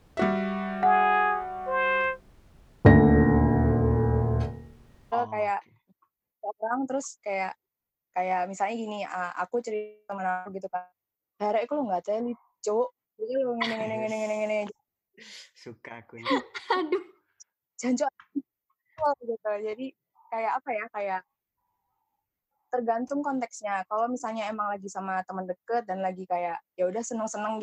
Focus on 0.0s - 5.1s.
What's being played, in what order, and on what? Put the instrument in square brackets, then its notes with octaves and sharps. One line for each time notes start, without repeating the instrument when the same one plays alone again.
[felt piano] G3 F#4 E5
[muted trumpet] G#4 [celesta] F#5
[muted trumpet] C5
[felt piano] D#1 D2 A#2 D3 A#6